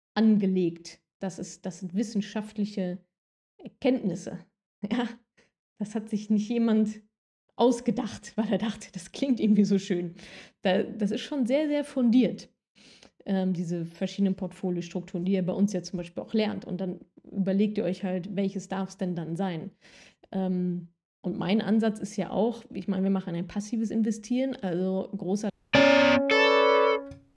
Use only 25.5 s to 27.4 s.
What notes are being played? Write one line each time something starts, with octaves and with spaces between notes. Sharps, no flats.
B3 C#4 D5
A4 B4 C#5 D5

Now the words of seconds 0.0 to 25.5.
angelegt. Das, ist, das sind wissenschaftliche Erkenntnisse. Ja, das hat sich nicht jemand ausgedacht, weil er dachte, das klingt irgendwie so schön. das ist schon sehr, sehr fundiert, ähm, diese verschiedenen Portfoliostrukturen, die ihr bei uns ja zum Beispiel auch lernt. Und dann überlegt ihr euch halt, welches darf es denn dann sein. Und mein Ansatz ist ja auch, ich meine, wir machen ein passives Investieren, also großer